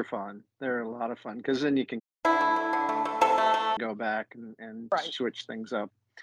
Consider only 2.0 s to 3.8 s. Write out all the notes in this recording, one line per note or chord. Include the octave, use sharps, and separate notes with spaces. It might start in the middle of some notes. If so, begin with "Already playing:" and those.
D3 E4
A3
A3
D3
A3
A3
C3 A4
A3
A3